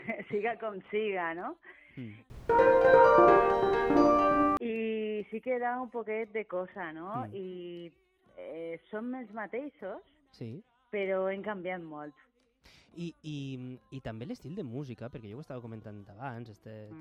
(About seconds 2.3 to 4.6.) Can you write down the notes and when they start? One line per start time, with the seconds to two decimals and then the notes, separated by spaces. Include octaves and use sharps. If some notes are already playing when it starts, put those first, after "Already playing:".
2.49 A#4
2.59 F4 C5
2.81 C5 G5
2.94 A#4
3.04 D5
3.18 F4
3.28 A#3 G4
3.50 G5
3.62 G4
3.73 A#3
3.90 D4
3.96 F4 D5
4.19 G4
4.31 D4